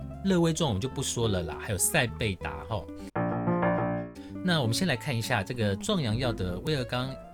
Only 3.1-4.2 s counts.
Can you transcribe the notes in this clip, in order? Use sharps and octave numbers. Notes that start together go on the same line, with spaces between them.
A#1
A#1
F3
A#1
A#1